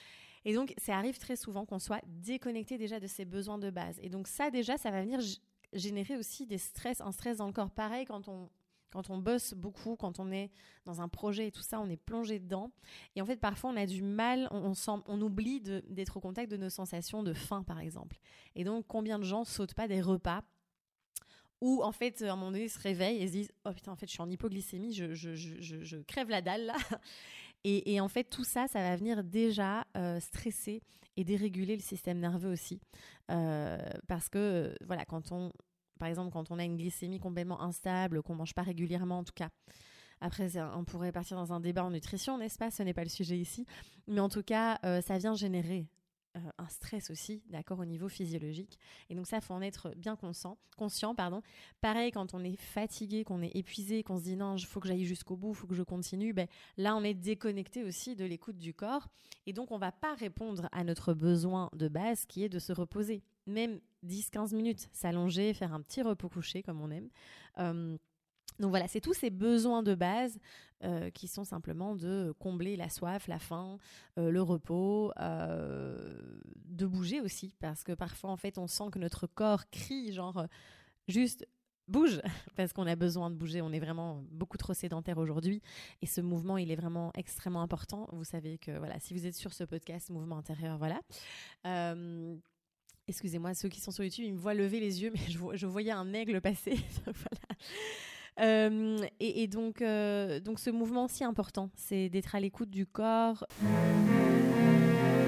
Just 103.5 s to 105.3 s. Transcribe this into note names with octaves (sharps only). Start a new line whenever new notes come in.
A2 E3 G#3
C3 F3 A#3
C3 E3 A#3
C3 F3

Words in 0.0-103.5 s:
Et donc, ça arrive très souvent qu'on soit déconnecté déjà de ses besoins de base. Et donc, ça, déjà, ça va venir générer aussi des stress, un stress dans le corps. Pareil, quand on, quand on bosse beaucoup, quand on est dans un projet et tout ça, on est plongé dedans. Et en fait, parfois, on a du mal, on, on oublie d'être au contact de nos sensations de faim, par exemple. Et donc, combien de gens sautent pas des repas où en fait à un moment donné ils se réveillent et se disent oh putain en fait je suis en hypoglycémie je, crève la dalle là et, et, en fait tout ça ça va venir déjà euh, stresser et déréguler le système nerveux aussi euh, parce que voilà quand on par exemple, quand on a une glycémie complètement instable, qu'on mange pas régulièrement en tout cas. Après, on pourrait partir dans un débat en nutrition, n'est-ce pas? Ce n'est pas le sujet ici. Mais en tout cas, euh, ça vient générer euh, un stress aussi, d'accord, au niveau physiologique. Et donc ça, faut en être bien conscient. conscient pardon. Pareil, quand on est fatigué, qu'on est épuisé, qu'on se dit non, il faut que j'aille jusqu'au bout, il faut que je continue, ben, là, on est déconnecté aussi de l'écoute du corps. Et donc, on va pas répondre à notre besoin de base qui est de se reposer. Même 10-15 minutes, s'allonger, faire un petit repos couché comme on aime. Euh, donc voilà, c'est tous ces besoins de base euh, qui sont simplement de combler la soif, la faim, euh, le repos, de bouger aussi, parce que parfois en fait on sent que notre corps crie genre juste bouge, parce qu'on a besoin de bouger, on est vraiment beaucoup trop sédentaire aujourd'hui, et ce mouvement il est vraiment extrêmement important. Vous savez que voilà, si vous êtes sur ce podcast, mouvement intérieur, voilà. Excusez-moi, ceux qui sont sur YouTube, ils me voient lever les yeux, mais je, voyais un aigle passer. Euh, et, donc, euh, donc ce mouvement si important, c'est d'être à l'écoute du corps,